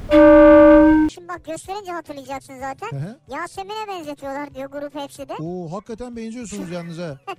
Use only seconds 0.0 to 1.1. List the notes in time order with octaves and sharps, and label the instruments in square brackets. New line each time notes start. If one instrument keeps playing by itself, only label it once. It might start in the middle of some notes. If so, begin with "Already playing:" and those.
[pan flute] D#4 [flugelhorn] D5